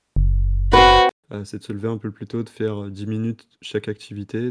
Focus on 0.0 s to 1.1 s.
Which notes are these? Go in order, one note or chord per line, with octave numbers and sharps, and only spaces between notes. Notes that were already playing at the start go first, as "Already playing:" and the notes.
F#1
C4 F#4 B4